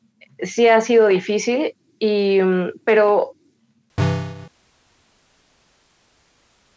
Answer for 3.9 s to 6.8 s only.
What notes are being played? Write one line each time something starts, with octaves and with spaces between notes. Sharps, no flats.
G2 C3 E3